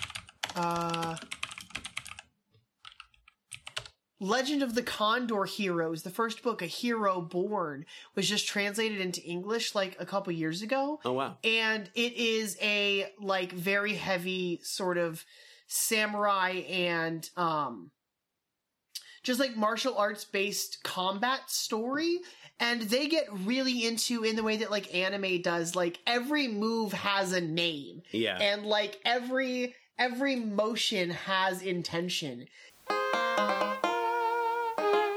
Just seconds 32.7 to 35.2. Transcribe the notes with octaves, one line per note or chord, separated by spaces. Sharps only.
G#4 C5
A#3
G#3
G3
G#3
F4 A#4
D#4 G#4
F4